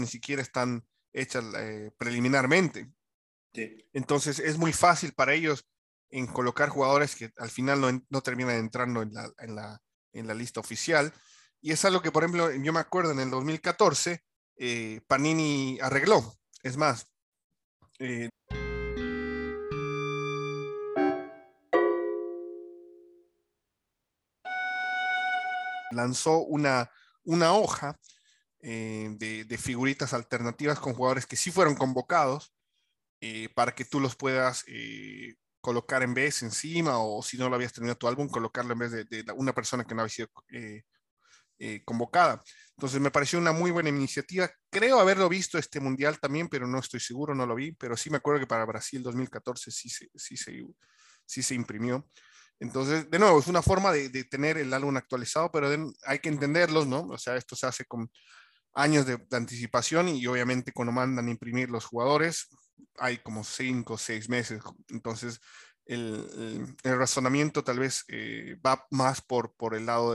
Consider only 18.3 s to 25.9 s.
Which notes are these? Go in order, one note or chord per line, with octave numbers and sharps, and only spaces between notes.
A#1 C3 G#4 C5
D2 B3 G4
D3 D6
D4 F#4 C#5 E5 G5
F4 G#4 C5 F5
F#5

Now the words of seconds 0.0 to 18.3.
ni siquiera están hechas eh, preliminarmente. Entonces es muy fácil para ellos en colocar jugadores que al final no, no terminan entrando en la, en, la, en la, lista oficial. Y es algo que, por ejemplo, yo me acuerdo en el 2014, eh, Panini arregló. Es más, eh,